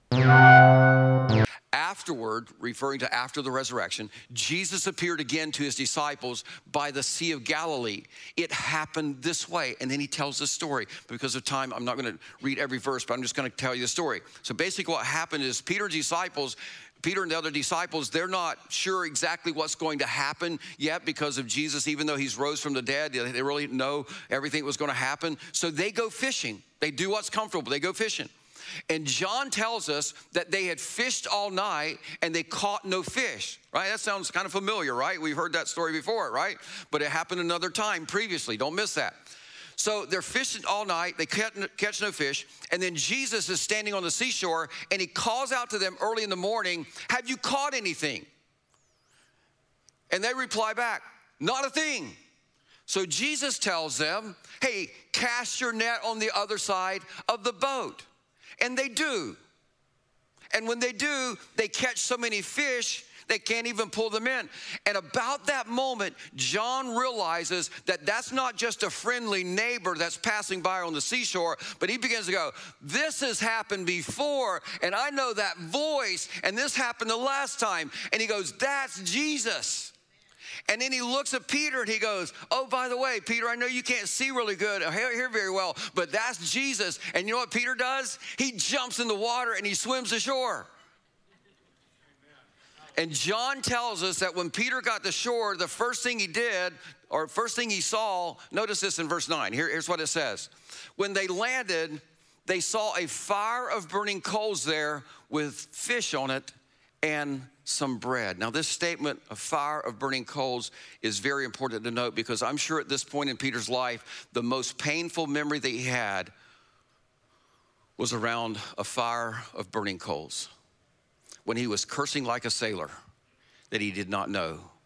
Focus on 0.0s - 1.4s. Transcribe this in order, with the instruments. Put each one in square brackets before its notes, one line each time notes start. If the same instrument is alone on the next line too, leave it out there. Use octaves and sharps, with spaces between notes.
[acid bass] B2
C3
[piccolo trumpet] F#5
[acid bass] A2